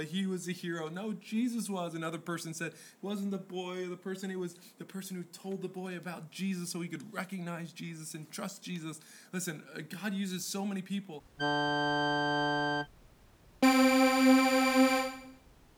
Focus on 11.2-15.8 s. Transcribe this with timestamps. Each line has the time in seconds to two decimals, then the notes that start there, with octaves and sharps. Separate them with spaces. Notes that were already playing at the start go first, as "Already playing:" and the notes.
11.40 D3 G6
13.62 C4 D7